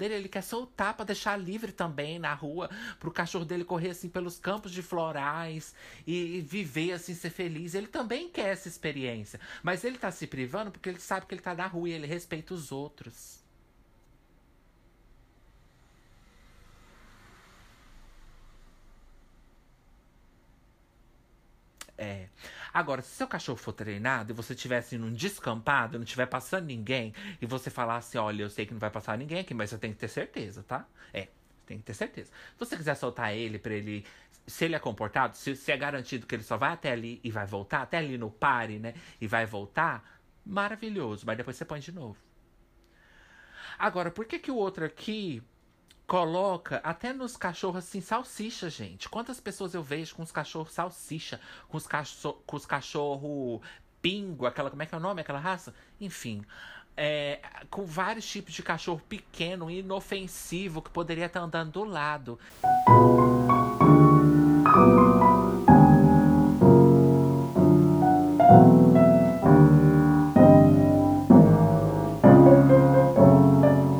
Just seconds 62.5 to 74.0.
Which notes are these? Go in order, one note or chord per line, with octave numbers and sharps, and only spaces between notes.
F#5
C#2 B2 G#3 B5
C6
C#6
D#2 D3 F3 G#3 C#6
D#6
C2 A#2 F#3 B3 D6
C6
B5
E1 D#2 D3 G3 G#5
F#2 C#3 F3 A#3
F#2 D3 F3
F#5
F5
E2 B2 F#3 A3 C4 F#5
E5
D#2 D3 G3
A1 G2 D3 G3 C4 D#5
A1 G#2 D#3
C#2 C#3 F3 G#3 C4 D5
C#5
C5
C5
F#2 C#3 F#3 A3 C4 C#5
D5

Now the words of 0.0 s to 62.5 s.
dele, ele quer soltar para deixar livre também na rua, pro cachorro dele correr assim pelos campos de florais e, e, viver assim, ser feliz. Ele também quer essa experiência, mas ele tá se privando porque ele sabe que ele tá na rua e ele respeita os outros. É. Agora, se seu cachorro for treinado e você tivesse num descampado, não estiver passando ninguém, e você falasse, olha, eu sei que não vai passar ninguém aqui, mas você tem que ter certeza, tá? É, tem que ter certeza. Se você quiser soltar ele para ele. Se ele é comportado, se, se, é garantido que ele só vai até ali e vai voltar, até ali no pare, né? E vai voltar, maravilhoso. Mas depois você põe de novo. Agora, por que que o outro aqui Coloca até nos cachorros assim, salsicha, gente. Quantas pessoas eu vejo com os cachorros salsicha, com os, cachorro, com os cachorros pingo, aquela. Como é que é o nome? Aquela raça? Enfim. É, com vários tipos de cachorro pequeno inofensivo que poderia estar andando do lado.